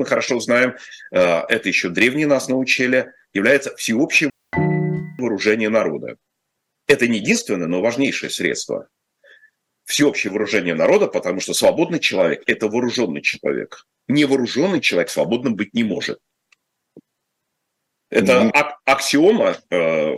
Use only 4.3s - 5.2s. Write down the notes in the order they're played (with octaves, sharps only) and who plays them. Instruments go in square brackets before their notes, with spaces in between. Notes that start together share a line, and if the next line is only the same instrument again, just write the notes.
[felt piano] D#3 F#3 F5 A5 B6